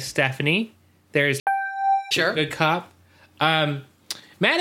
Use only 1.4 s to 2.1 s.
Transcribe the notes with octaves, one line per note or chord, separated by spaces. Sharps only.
G5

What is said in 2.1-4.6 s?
Sure. the good cop. Um, Matt